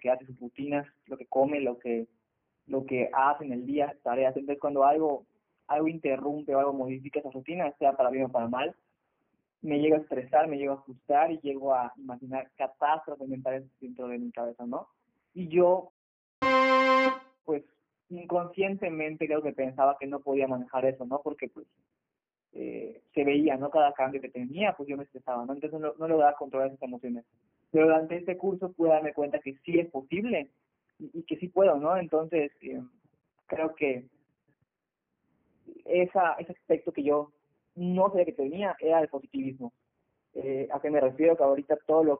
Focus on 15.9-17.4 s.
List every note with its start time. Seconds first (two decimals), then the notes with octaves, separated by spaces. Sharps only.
16.42 C4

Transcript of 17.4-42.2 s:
pues, inconscientemente creo que pensaba que no podía manejar eso, ¿no? Porque, pues, eh, se veía, ¿no? Cada cambio que tenía, pues yo me estresaba, ¿no? Entonces no, no lograba controlar esas emociones. Pero durante este curso pude darme cuenta que sí es posible y, que sí puedo, ¿no? Entonces, eh, creo que esa, ese aspecto que yo no sabía que tenía era el positivismo. Eh, ¿A qué me refiero? Que ahorita todo lo